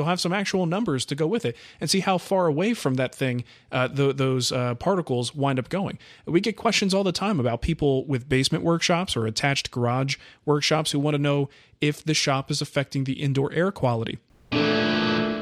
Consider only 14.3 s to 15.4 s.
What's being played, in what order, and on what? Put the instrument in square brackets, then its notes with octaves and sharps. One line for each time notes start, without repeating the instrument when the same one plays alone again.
[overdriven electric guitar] A#2 E3 [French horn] A3 [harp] D4 A4